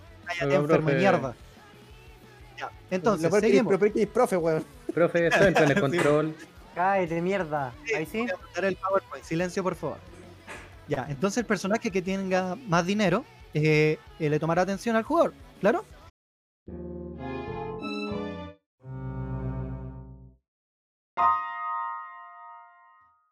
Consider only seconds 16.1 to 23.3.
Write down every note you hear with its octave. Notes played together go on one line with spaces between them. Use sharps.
D#2 F3
C3 F4 G#4
F1 G2 A4
G#3 C#4 D4 E6
F2 D4 B4 D5
B1 C3
F5 A#5 C6 D#6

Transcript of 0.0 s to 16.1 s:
Cállate, enfermo profe. mierda. Ya, entonces, Lo seguimos. que es profe, weón. Profe, entra en el control. Cállate, mierda. Ahí sí. Voy a mandar el PowerPoint, silencio por favor. Ya, entonces el personaje que tenga más dinero eh, eh, le tomará atención al jugador, ¿claro?